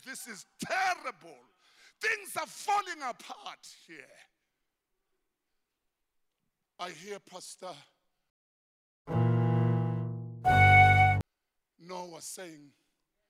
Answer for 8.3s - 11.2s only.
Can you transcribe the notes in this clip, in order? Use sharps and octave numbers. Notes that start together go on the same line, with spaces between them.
A#2 E3
G1 G2 F#5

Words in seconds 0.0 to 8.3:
This is terrible. Things are falling apart here. I hear Pastor